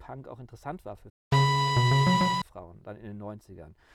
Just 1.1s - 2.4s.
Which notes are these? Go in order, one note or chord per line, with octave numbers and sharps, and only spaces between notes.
C#3 B5
B2
C#3
F#3
F#3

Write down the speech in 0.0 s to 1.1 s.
Punk auch interessant war für